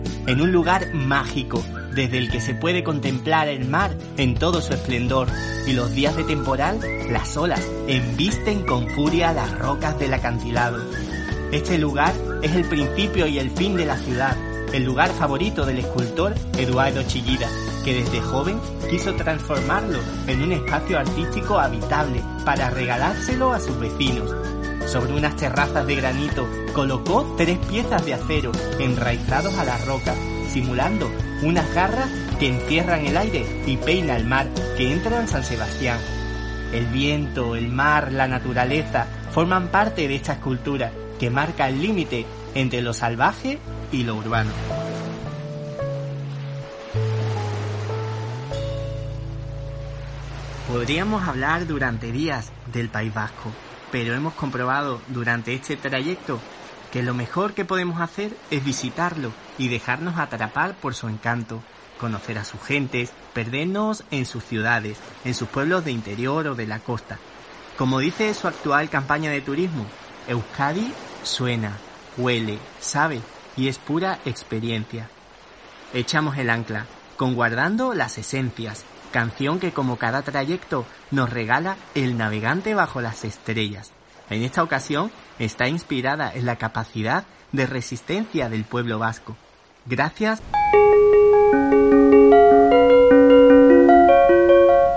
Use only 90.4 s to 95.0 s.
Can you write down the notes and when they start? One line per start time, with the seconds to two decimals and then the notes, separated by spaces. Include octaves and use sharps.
90.54 G#5
90.73 G#4
90.93 G#4
91.13 G#4
91.33 G#5
91.53 C#4
91.72 G#4
91.92 C#4
92.12 G#4
92.32 F5
92.51 C#4
92.72 B4
92.90 B4
93.11 C#4
93.30 B4
93.50 C#4
93.70 F4
93.89 F5
94.09 C#5
94.29 F4
94.49 C#5
94.69 F5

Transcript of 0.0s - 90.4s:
en un lugar mágico, desde el que se puede contemplar el mar en todo su esplendor y los días de temporal, las olas embisten con furia las rocas del acantilado. Este lugar es el principio y el fin de la ciudad, el lugar favorito del escultor Eduardo Chillida, que desde joven quiso transformarlo en un espacio artístico habitable para regalárselo a sus vecinos. Sobre unas terrazas de granito colocó tres piezas de acero enraizados a las rocas, simulando unas garras que encierran el aire y peina el mar que entra en San Sebastián. El viento, el mar, la naturaleza forman parte de esta escultura que marca el límite entre lo salvaje y lo urbano. Podríamos hablar durante días del País Vasco, pero hemos comprobado durante este trayecto que lo mejor que podemos hacer es visitarlo y dejarnos atrapar por su encanto, conocer a sus gentes, perdernos en sus ciudades, en sus pueblos de interior o de la costa. Como dice su actual campaña de turismo, Euskadi suena, huele, sabe y es pura experiencia. Echamos el ancla, conguardando las esencias, canción que como cada trayecto nos regala el navegante bajo las estrellas. En esta ocasión está inspirada en la capacidad de resistencia del pueblo vasco. Gracias